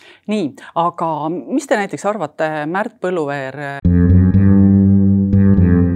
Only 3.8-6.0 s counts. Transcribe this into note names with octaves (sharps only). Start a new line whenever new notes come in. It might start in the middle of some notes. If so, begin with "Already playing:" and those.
F2
F#2
G2
G2
F2